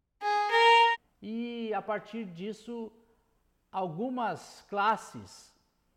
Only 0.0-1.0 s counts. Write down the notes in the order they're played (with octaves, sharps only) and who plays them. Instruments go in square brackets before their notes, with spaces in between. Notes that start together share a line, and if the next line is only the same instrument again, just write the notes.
[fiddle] G#4
A#4